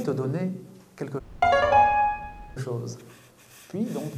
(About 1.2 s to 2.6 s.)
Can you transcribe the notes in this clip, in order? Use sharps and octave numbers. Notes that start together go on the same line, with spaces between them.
F5
C#5
D5
G#5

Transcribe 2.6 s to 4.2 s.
chose. Puis, donc,